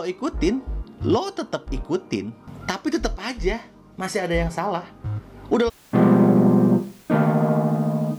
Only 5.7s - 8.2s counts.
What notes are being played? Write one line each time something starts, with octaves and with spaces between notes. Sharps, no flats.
B2 F3 G3 G#3 C4
D#3 A3 A#3 D#4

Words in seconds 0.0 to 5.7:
ikutin lo tetap ikutin tapi tetap aja masih ada yang salah. Udah